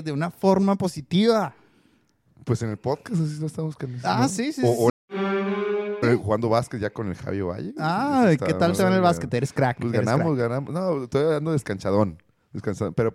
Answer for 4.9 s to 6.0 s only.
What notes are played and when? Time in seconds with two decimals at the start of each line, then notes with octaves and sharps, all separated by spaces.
5.13 G3
5.46 G#3